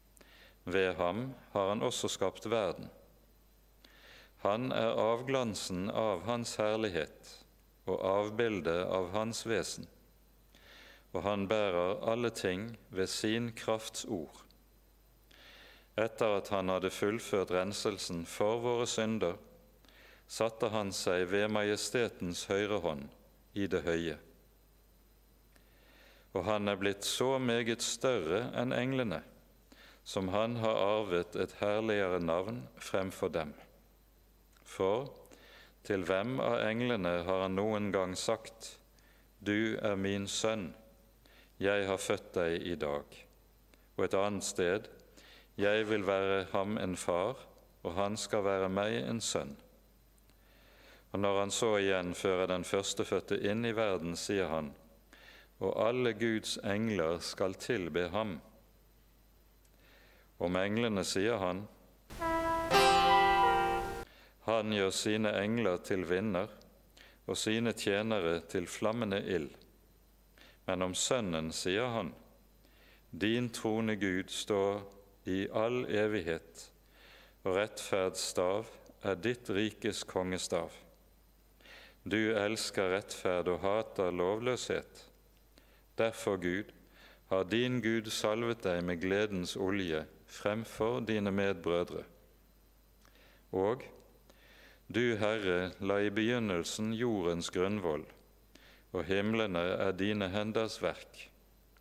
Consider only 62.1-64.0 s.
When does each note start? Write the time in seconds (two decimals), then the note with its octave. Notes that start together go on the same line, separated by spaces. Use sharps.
62.20 E4
62.71 F3 C4 G4
63.09 B5
63.43 A#4